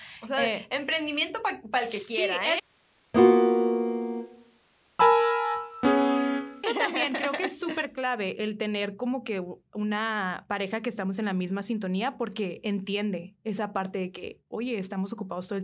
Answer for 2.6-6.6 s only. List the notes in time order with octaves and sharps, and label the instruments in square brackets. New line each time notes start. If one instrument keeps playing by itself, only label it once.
[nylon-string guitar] A#3 B3 F4 F#4
[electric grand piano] A#4 G#5 A5 B5 E6
B3 C#4 G#4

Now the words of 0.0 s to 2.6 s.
O sea, Eh, emprendimiento para el que Sí, quiera, ¿eh?